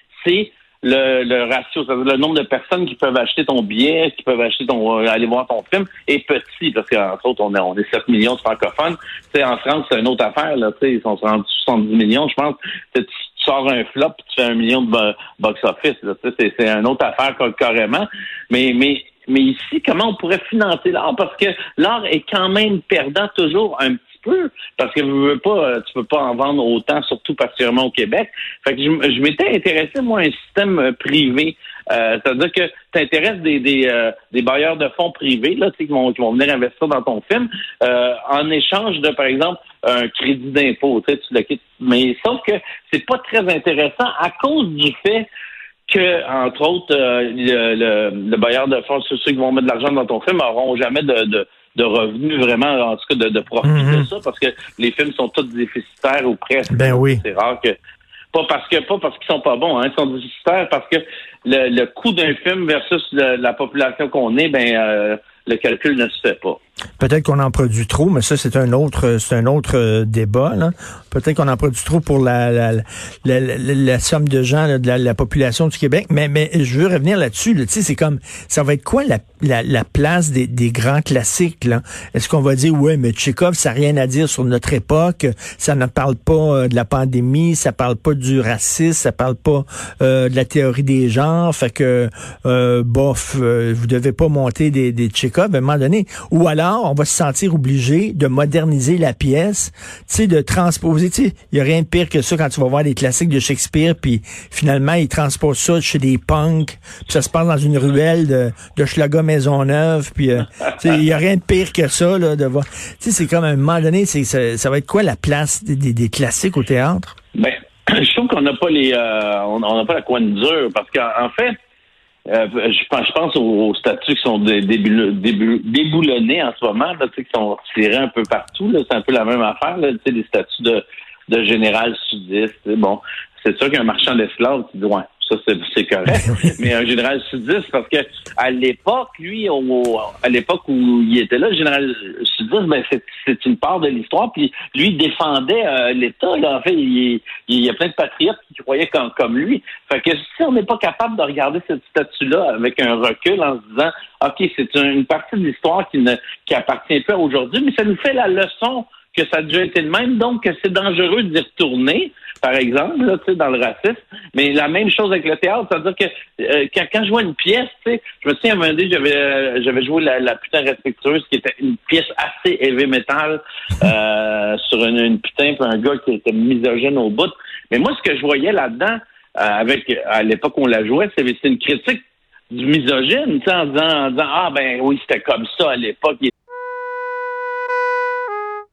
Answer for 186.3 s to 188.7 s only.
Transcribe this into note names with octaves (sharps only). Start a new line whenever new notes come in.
B4
B4
G#4